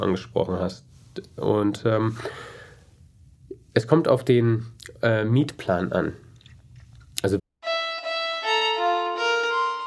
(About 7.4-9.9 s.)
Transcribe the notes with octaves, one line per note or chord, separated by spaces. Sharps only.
E5
E5
A4 A#5
F4
A#4
C6